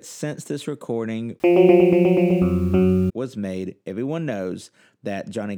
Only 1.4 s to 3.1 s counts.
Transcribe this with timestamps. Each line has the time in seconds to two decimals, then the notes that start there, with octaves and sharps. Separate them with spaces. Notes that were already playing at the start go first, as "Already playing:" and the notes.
1.44 F3
1.56 F#3
1.69 F3
1.80 F#3
1.93 F3
2.05 F#3
2.17 F3
2.30 F#3
2.42 F2 F3
2.73 F#2 F#3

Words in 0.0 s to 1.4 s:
since this recording